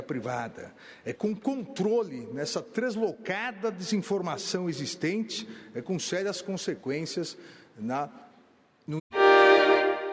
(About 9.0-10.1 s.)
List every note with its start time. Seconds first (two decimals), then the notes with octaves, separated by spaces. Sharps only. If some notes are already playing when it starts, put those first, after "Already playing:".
9.14 D#4 F4 G4 A#4 D5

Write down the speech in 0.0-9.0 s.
privada, é com controle nessa translocada desinformação existente, é com sérias consequências na, no